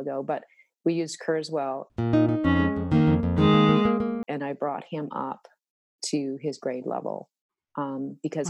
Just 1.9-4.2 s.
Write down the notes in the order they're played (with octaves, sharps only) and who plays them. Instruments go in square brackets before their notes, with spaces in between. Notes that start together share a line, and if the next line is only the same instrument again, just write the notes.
[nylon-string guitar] A#2
D#4
D#4
[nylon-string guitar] F2 [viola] C#4
[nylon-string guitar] G#3
F2
[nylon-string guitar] D#3 [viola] A#3
[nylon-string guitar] F2
F2
[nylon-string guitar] D#3 [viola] G#3
[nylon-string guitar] A#3
A#3
A#3
A#3